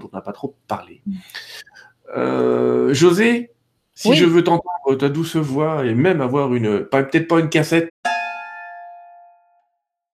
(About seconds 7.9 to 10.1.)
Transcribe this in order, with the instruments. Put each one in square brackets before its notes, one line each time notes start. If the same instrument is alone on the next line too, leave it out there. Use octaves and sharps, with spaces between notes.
[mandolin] F5 G#5 A5